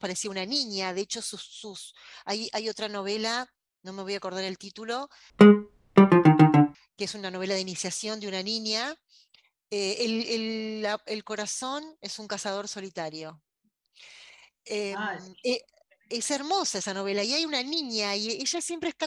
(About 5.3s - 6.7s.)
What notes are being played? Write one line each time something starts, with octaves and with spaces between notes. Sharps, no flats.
G#3
G3
F3
D#3
D#3
D3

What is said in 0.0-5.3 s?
parecía una niña, de hecho sus, sus hay, hay otra novela, no me voy a acordar el título,